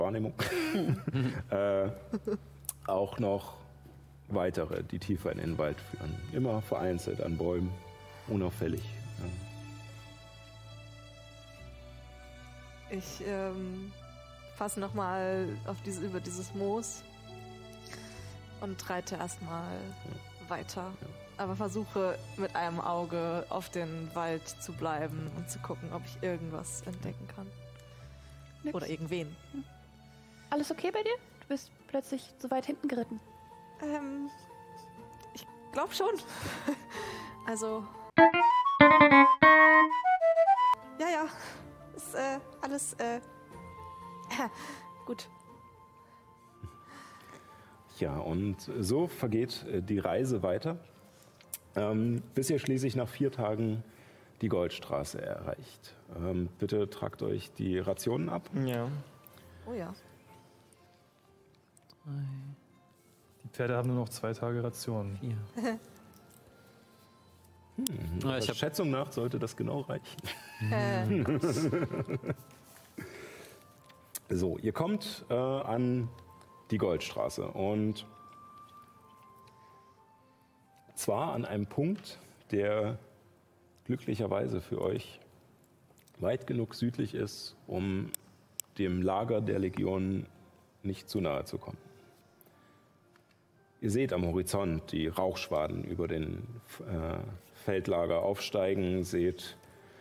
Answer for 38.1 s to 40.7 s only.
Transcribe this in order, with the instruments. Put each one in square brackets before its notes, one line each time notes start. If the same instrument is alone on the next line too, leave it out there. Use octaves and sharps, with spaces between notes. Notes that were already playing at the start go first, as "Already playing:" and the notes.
[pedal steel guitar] E4 [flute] A5
[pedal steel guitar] F4
[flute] A#5
B5
C#6
[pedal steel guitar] D4 [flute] C6
[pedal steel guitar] D#4
D4
[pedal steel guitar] C#4 [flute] C6
[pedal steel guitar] D#4 [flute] C#6
[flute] C#6
B5
C6
B5
F#5
E5
E5
G5
B5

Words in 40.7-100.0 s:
ja, ja. Ist äh, alles äh, gut. Ja, und so vergeht äh, die Reise weiter, ähm, bis ihr schließlich nach vier Tagen die Goldstraße erreicht. Ähm, bitte tragt euch die Rationen ab. Ja. Oh ja. Die Pferde haben nur noch zwei Tage Rationen. Vier. Ja, Eurer ich hab, Schätzung nach sollte das genau reichen. Äh, So, ihr kommt äh, an die Goldstraße und zwar an einem Punkt, der glücklicherweise für euch weit genug südlich ist, um dem Lager der Legion nicht zu nahe zu kommen. ihr seht am Horizont die Rauchschwaden über den äh, Feldlager aufsteigen, seht